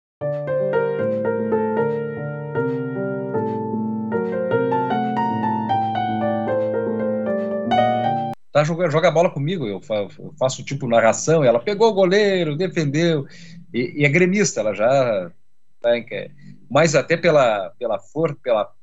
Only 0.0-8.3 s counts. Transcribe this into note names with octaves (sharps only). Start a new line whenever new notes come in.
D3 D5
C5
G3
A#4
A2 C5
A#4
A3
A4
D3 A#4
D3
C3 A#4
G3
A2 A4
A3
F#3 A#4
C5
C3 A#4
A5
A3 F#5
A#5
A2
A5
A2 G5
F#5
A2
D5
A3 C5
A#4
A3
C5
G3 D5
D5
A#2
F#5
D#5
D3 G5